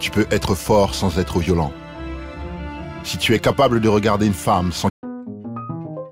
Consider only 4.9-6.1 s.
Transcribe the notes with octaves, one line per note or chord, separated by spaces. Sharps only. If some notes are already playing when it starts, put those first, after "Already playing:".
B3
G#2
A#2
D#6
E3
D#3
C5